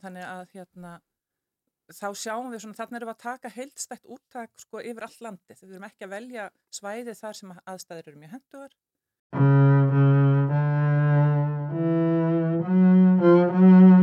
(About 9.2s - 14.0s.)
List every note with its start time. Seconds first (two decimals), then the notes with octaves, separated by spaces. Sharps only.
9.34 C#3
9.93 C#3
10.53 D3
11.72 E3
12.63 F#3
13.22 F3
13.52 F#3